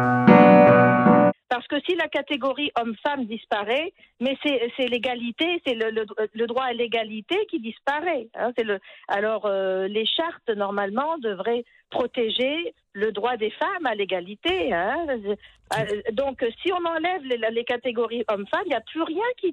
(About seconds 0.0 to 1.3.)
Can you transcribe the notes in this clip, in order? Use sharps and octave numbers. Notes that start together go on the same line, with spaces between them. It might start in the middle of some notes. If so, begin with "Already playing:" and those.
Already playing: B2
F#3 B3 D4
B2
F#3 B3 D4